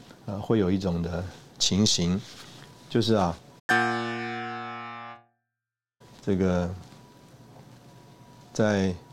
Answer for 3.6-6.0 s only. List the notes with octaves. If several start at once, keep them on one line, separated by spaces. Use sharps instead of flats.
A#2 F#5 G6 A6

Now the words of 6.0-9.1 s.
这个在